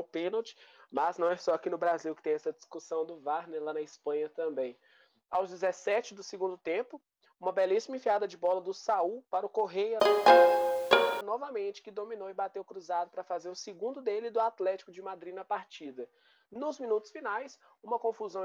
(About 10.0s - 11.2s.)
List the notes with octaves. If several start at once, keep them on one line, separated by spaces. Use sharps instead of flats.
G#4 D#5
F4 C5 G#5
A#4 C#5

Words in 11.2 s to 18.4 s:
novamente, que dominou e bateu cruzado para fazer o segundo dele do Atlético de Madrid na partida. Nos minutos finais, uma confusão